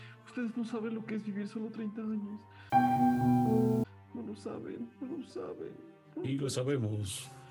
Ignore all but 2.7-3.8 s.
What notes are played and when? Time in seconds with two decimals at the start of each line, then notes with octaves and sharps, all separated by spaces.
2.72 B2 G5
2.96 B2
3.21 B2
3.45 A3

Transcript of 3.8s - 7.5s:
No lo saben, no lo saben. Y lo sabemos,